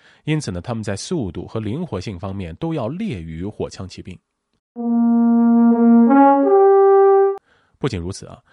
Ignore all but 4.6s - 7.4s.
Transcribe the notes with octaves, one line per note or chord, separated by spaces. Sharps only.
A#3
A#3
C#4
G4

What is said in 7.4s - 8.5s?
不仅如此啊，